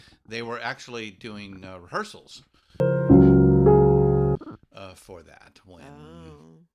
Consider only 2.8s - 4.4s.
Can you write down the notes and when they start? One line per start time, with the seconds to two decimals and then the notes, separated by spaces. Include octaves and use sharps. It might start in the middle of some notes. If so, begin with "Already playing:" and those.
Already playing: C#3 F3 A#4 C5
3.09 C#2 C#3 F#3
3.66 G#4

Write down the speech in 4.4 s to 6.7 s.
uh, for that when Oh.